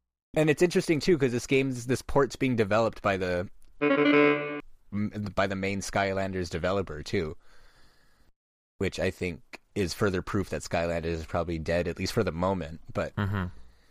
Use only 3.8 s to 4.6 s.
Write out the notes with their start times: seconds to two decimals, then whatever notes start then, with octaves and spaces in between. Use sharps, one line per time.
3.82 D3
3.89 C#4
3.97 D3
4.05 D4
4.13 D3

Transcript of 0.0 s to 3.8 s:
And it's interesting too because this game's this port's being developed by the